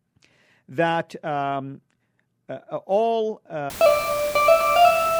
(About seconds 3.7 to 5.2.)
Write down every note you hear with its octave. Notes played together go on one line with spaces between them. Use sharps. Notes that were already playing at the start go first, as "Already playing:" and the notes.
E5
D5
D5
E5
D5
F5
E5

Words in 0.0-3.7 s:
That um, uh, all